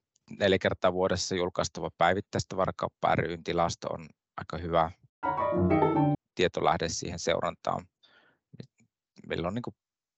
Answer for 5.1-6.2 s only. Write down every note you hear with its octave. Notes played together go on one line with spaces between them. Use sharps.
C#5 F#5 A#5 B5 F6
D5 D#5 B5 C#6
F#2 F3
D#3 G#4 D#5 E5 G5 C#7
E3 A4
D3 C#4 D5 G5 A5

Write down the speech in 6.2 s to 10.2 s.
tietolähde siihen seurantaan. On niin kuin,